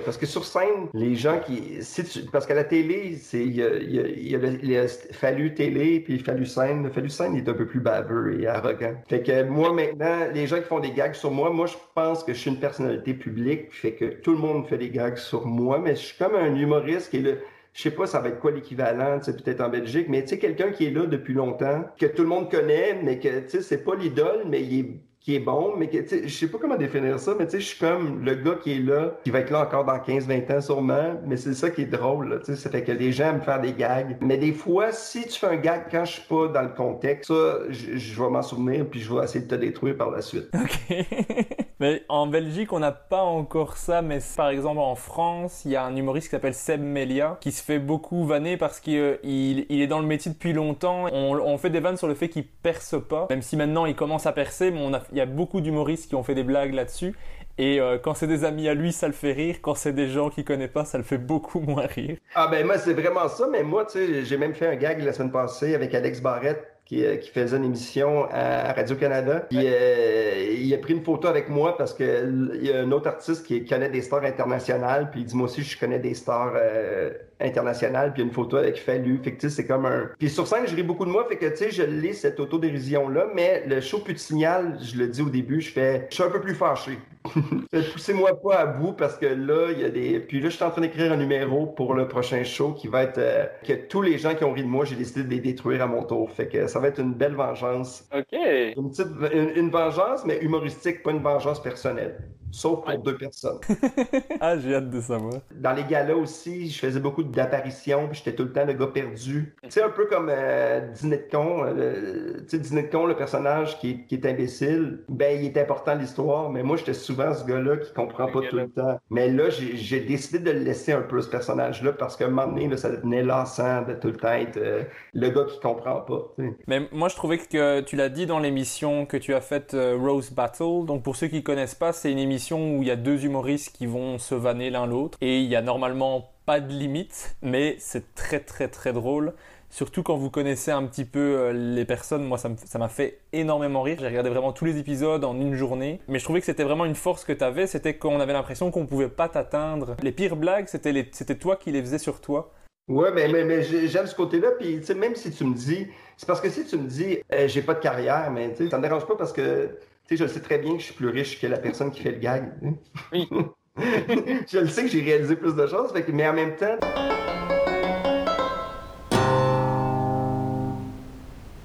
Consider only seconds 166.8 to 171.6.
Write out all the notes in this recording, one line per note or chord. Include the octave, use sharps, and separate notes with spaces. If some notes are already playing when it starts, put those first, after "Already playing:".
D5
C#4
A4
F3
C#5
F#4
F#3
C#4
E5
C5
G#2 C3 A5